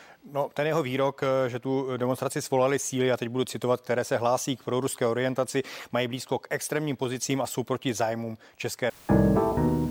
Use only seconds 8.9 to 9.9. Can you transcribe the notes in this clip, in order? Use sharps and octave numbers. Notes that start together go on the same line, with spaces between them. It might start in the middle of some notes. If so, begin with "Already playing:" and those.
C2 A2 D#3 D5 G#5
A3 E4 G4 A4
D#2 B2 A#5